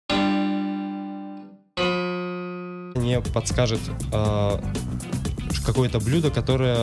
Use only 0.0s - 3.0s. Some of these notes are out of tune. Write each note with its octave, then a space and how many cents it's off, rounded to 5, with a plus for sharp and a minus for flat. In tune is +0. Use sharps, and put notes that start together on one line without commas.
G3 +0 D4 +20 F4 -25
F3 +40 B5 +5